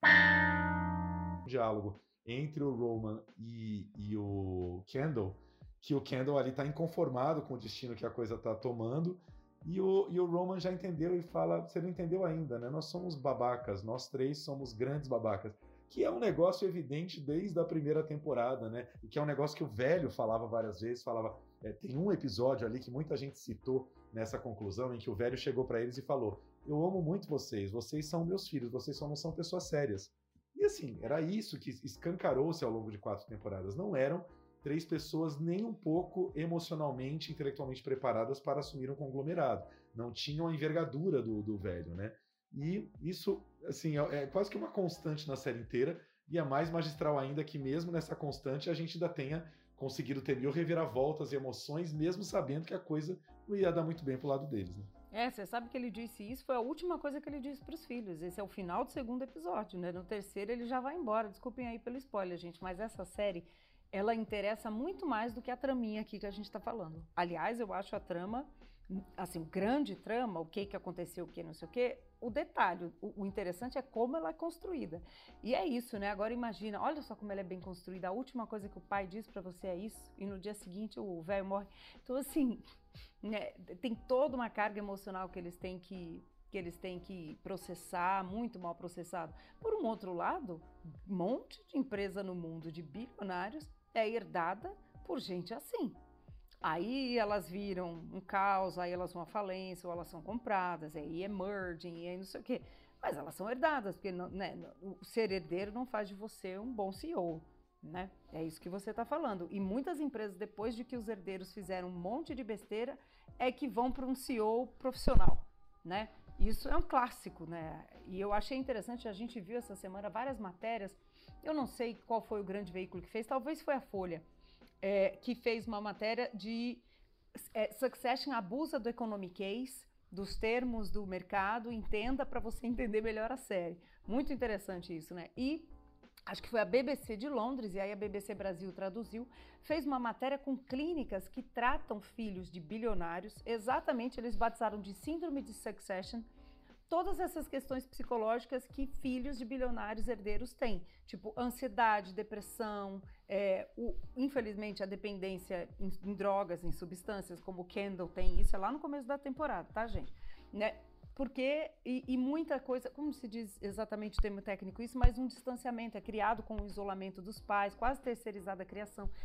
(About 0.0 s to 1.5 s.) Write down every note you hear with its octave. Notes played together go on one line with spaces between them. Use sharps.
F2 D4 D#4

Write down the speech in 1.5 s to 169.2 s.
diálogo entre o Roman e, e o Kendall, que o Kendall ali está inconformado com o destino que a coisa está tomando, e o, e o Roman já entendeu e fala: Você não entendeu ainda, né? Nós somos babacas, nós três somos grandes babacas que é um negócio evidente desde a primeira temporada, né? E que é um negócio que o velho falava várias vezes, falava. É, tem um episódio ali que muita gente citou nessa conclusão, em que o velho chegou para eles e falou: Eu amo muito vocês, vocês são meus filhos, vocês só não são pessoas sérias. E assim, era isso que escancarou-se ao longo de quatro temporadas. Não eram três pessoas nem um pouco emocionalmente, intelectualmente preparadas para assumir um conglomerado. Não tinham a envergadura do, do velho, né? E isso, assim, é, é quase que uma constante na série inteira. E é mais magistral ainda que, mesmo nessa constante, a gente ainda tenha conseguido ter mil reviravoltas e emoções, mesmo sabendo que a coisa não ia dar muito bem pro lado deles, né? É, você sabe que ele disse isso, foi a última coisa que ele disse para os filhos. Esse é o final do segundo episódio, né? No terceiro ele já vai embora. Desculpem aí pelo spoiler, gente, mas essa série ela interessa muito mais do que a traminha aqui que a gente está falando. Aliás, eu acho a trama, assim, grande trama, o que que aconteceu, o que não sei o que, o detalhe, o, o, interessante é como ela é construída. E é isso, né? Agora imagina, olha só como ela é bem construída. A última coisa que o pai diz para você é isso, e no dia seguinte o velho morre. Então, assim, né, tem toda uma carga emocional que eles têm que que eles têm que processar, muito mal processado. Por um outro lado, um monte de empresa no mundo de bilionários é herdada por gente assim. Aí elas viram um caos, aí elas vão à falência, ou elas são compradas, aí é e aí não sei o quê. Mas elas são herdadas, porque né, o ser herdeiro não faz de você um bom CEO. Né? É isso que você está falando. E muitas empresas, depois de que os herdeiros fizeram um monte de besteira, é que vão para um CEO profissional. Né? Isso é um clássico, né? E eu achei interessante, a gente viu essa semana várias matérias. Eu não sei qual foi o grande veículo que fez, talvez foi a Folha, é, que fez uma matéria de é, Succession abusa do economic dos termos do mercado, entenda para você entender melhor a série. Muito interessante isso, né? E acho que foi a BBC de Londres, e aí a BBC Brasil traduziu, fez uma matéria com clínicas que tratam filhos de bilionários, exatamente eles batizaram de síndrome de succession, todas essas questões psicológicas que filhos de bilionários herdeiros têm, tipo ansiedade, depressão, é, o, infelizmente a dependência em, em, drogas, em substâncias, como o Kendall tem, isso é lá no começo da temporada, tá, gente? Né? Porque, e, e, muita coisa, como se diz exatamente o termo técnico isso, mas um distanciamento, é criado com o isolamento dos pais, quase terceirizada a criação.